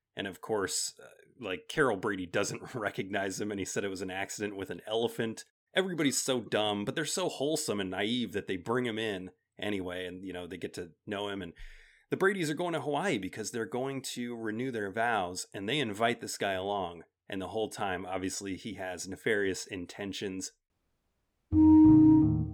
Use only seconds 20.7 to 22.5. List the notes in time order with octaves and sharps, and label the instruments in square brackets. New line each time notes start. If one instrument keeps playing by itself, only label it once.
[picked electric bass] F2 [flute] D#4
[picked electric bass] A1 C#3
D#2 A2